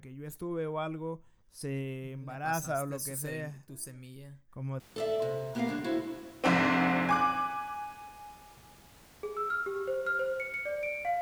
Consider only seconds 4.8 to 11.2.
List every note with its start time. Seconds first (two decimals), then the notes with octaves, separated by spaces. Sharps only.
4.96 A4 D5 E5
5.22 C3
5.55 A#3 B3 G4 G#4 A#4 F5
5.67 F#2 D3 G#3 D4
5.84 E4 F#4 A4 C5 F5
6.44 F1 A#1 G#2 C4
7.09 G#5 D6 F#6
9.23 G#4
9.37 E6
9.50 F6
9.66 G4
9.87 C5
10.06 F6
10.19 C5
10.40 C#7
10.54 C#7
10.65 D5
10.83 D7
11.05 F5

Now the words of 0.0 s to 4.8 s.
que yo estuve o algo se embaraza o lo que sea. Tu semilla. Como